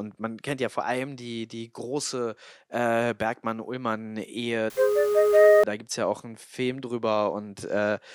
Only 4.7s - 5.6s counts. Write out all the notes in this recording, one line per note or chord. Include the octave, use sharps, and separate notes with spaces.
G#4 C5
D5
D#5
D#5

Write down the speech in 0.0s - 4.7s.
Und man kennt ja vor allem die, die große äh, Bergmann-Ullmann-Ehe.